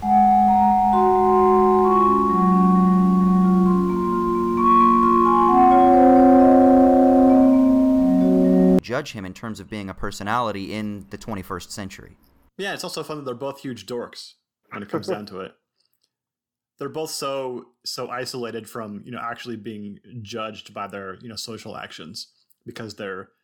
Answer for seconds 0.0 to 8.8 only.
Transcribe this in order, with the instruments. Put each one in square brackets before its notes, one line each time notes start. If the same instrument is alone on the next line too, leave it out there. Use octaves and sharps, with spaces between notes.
[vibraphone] G#3 F#5
G#3
G#3 A#5
G#3
F#4 C6
G#3
G#3
G#3
F4 C#6
C#4
F#3
C#4
F#3
C#4
F#3
F4
F4 C6
A#3
F4
A#3
A#3 C#6
A#3 C6
F4 C6
F4 G#5
C4 F#5
F4 C#5
C4 C5
C4 C#5
C4 D#5
F4
C4
C4
A#3 D#5
A#3
A#3
F#3
F#4 C#5
F#3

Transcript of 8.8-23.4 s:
judge him in terms of being a personality in the 21st century. Yeah, it's also fun that they're both huge dorks when it comes down to it. They're both so so isolated from you know actually being judged by their you know social actions because they're